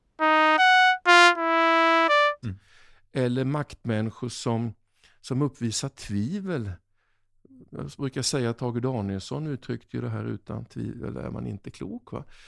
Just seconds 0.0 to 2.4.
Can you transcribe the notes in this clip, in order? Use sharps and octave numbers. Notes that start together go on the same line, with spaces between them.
D#4
F#5
F4
E4
D5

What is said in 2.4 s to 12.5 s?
Mm. Eller maktmänniskor som, som uppvisar tvivel. Jag brukar säga att Tage Danielsson uttryckte ju det här utan tvivel är man inte klok. Va?